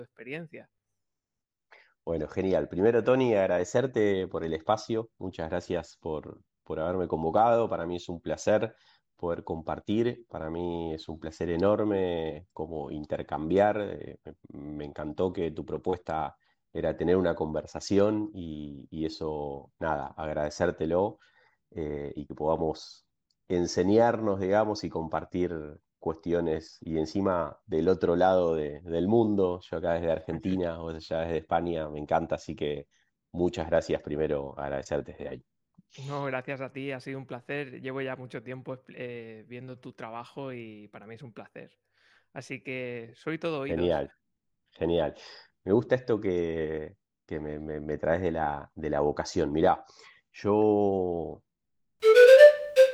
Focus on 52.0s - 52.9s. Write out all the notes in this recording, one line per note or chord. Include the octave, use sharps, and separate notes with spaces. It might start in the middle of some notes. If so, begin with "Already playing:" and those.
A4
B4
C5
D5
C5